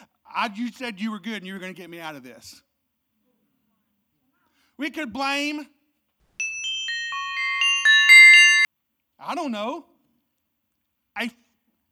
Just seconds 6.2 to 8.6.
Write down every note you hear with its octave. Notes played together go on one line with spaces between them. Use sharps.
E7
G7
A#6
C#6
C7
F7
A6
C7
F7